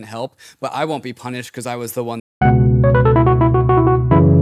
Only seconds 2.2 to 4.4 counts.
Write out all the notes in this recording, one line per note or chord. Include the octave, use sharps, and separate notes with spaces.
C#2 B2 F#5
C#5
B4
A4
E4
F#4
E4
F#4
F#4
E4
F#4
F#2 C#3 E3 E4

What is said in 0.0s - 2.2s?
help, but I won't be punished because I was the one